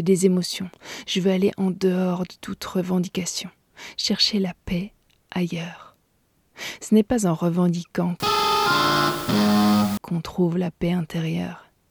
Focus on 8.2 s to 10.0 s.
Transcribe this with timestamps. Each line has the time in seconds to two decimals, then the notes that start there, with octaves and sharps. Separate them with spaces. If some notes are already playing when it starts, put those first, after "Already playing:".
8.23 G#4 A4
8.66 D3 F4
9.29 F2 G#2